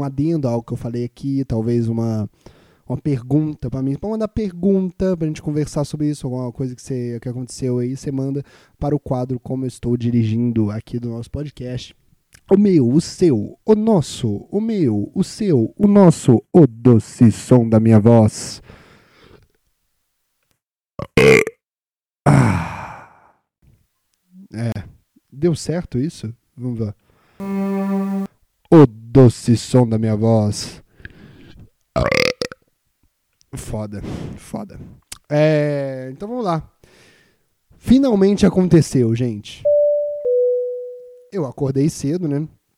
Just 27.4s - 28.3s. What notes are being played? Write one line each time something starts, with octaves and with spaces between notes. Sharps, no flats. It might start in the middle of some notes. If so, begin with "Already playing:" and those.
Already playing: G3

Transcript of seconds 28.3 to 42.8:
O doce som da minha voz. Foda, foda. É, então vamos lá. Finalmente aconteceu, gente. Eu acordei cedo, né?